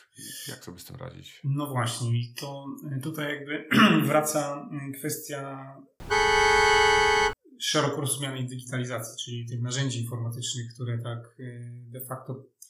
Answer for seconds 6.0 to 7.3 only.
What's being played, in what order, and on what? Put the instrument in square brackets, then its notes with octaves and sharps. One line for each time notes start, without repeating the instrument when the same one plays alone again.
[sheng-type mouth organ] G#4 A4 B5 C#6 F#6 G6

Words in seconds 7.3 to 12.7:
szeroko rozumianej digitalizacji, czyli tych narzędzi informatycznych, które tak de facto